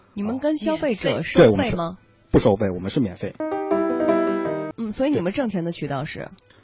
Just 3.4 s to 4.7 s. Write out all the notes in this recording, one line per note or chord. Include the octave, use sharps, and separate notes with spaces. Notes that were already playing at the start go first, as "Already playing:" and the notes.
Already playing: D#4
G4
G3 E4
B3
D#4
G3 E4
G3
D#3 D#4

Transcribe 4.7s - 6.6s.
嗯，所以你们挣钱的渠道是？